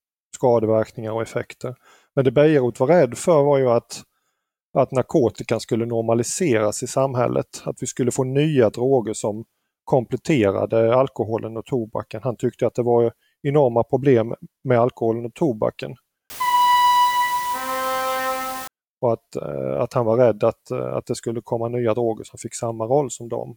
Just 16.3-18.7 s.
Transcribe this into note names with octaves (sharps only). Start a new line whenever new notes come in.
B5
C4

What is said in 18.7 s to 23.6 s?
Och att, eh, att han var rädd att, eh, att det skulle komma nya droger som fick samma roll som dem.